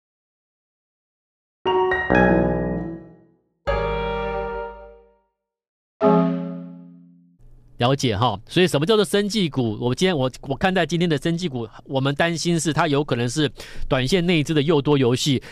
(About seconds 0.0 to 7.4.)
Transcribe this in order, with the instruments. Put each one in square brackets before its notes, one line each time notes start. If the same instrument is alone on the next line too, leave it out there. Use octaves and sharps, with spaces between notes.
[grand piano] F#4 A#5 F7
A#6
[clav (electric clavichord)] B1 G#5
[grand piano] E3
[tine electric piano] G#1 [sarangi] G3 [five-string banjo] G#4 C#5 D5 [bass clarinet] A#4
[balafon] F3 G#3 C4 G#4 E5